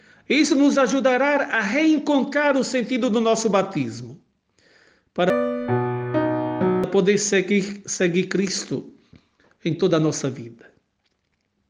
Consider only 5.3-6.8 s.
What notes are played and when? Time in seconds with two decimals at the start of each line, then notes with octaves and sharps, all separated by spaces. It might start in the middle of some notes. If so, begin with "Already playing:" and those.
Already playing: B3 D5
5.68 B2
6.14 D#4
6.61 F#3